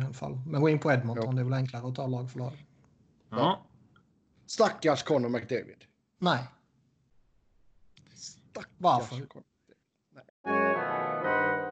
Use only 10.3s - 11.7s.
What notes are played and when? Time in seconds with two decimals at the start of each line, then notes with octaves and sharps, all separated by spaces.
10.45 F#2 G#3 C#4 F#4 C#5 G#5
10.74 B2 D#3 F3 A3 B3
11.22 G2 D#3 C5 D#5 F#5 B5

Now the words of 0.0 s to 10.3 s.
i alla fall. Men gå in på Edmonton, ja. det är väl enklare att ta lag för lag. Ja. Stackars Conor McDavid. Nej. Stackars Varför? Nej.